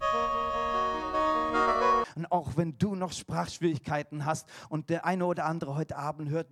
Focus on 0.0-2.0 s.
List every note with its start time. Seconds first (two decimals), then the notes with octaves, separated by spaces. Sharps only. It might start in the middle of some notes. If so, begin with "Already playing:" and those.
Already playing: C#5 D#5
0.13 A#3
0.33 A#3
0.53 A#3
0.74 F#4
0.93 D#4
1.13 D#4 C#5 D#5
1.34 A#3
1.53 F#4 D#5 F5
1.67 D5 E5
1.74 A#3
1.81 B4 C#5